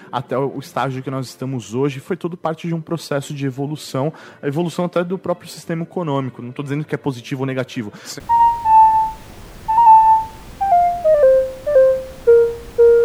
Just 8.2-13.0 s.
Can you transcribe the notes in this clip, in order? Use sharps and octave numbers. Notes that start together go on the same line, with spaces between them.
A#5
A#5
A5
A5
A#5
A5
G5
F5
D#5
D5
C5
D5
C5
A#4
A#4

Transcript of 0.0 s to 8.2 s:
Até o estágio que nós estamos hoje, foi tudo parte de um processo de evolução, a evolução até do próprio sistema econômico. Não estou dizendo que é positivo ou negativo, Sim.